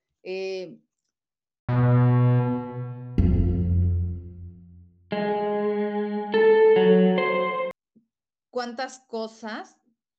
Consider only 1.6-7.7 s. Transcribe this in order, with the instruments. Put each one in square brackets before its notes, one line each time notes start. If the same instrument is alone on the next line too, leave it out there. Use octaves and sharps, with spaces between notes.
[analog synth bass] B2
[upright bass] F2
[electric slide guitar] G#3
A4
F#3
C5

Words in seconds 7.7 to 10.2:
¿Cuántas cosas